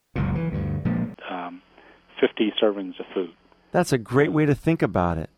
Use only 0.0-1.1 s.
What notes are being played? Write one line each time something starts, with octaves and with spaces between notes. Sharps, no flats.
F#1 C#2 A#2
E3
D2 G2
A#2 F3 G#3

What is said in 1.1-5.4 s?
um, fifty servings of food. That's a great way to think about it.